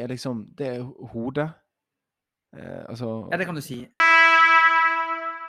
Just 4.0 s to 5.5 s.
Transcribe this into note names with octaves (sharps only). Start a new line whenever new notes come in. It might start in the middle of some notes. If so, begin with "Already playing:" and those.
Already playing: E4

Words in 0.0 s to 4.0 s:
er liksom Det er hodet? Eh, altså Ja, det kan du si.